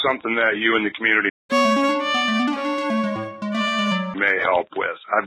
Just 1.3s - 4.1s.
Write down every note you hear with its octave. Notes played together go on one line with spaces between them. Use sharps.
B3 C#5
A3
C#4
D4
D5
B3
A3
B3
D4
C#4 C#5
D4
D4
A3
G#3
A2
G#3
A3 D5
G#3
A3
G#3
F#3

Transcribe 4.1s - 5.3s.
may help with. I've